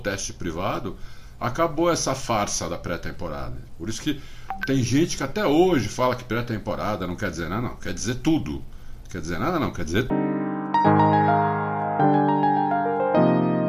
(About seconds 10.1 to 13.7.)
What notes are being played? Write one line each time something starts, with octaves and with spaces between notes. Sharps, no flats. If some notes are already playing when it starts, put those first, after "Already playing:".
Already playing: D3 G3 C4 D#4
A#5
G#2 D#3 G#3 G#5
A#5
G#5
F5
D3 G3 D4 G5
G#5
A#5
G#5
G5
F5
A#4
C5
C3 F3 A#3 D#4 D#5